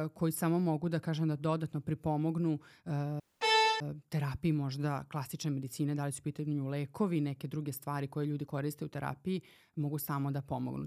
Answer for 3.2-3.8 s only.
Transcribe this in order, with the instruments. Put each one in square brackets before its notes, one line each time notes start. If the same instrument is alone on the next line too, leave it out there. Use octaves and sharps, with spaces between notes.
[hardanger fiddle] A4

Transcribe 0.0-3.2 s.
koji samo mogu da kažem da dodatno pripomognu uh,